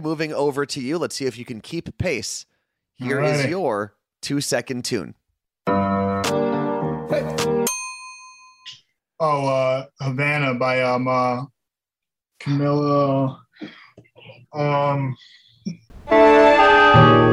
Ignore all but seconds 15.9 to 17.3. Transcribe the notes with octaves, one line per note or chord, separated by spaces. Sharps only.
A3 D4 E4 A5
G#4 G5
A#2 D#3 G4 C#5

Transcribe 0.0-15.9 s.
moving over to you. Let's see if you can keep pace. Here is Alrighty. your two second tune. Oh, uh, Havana by um uh, Camila um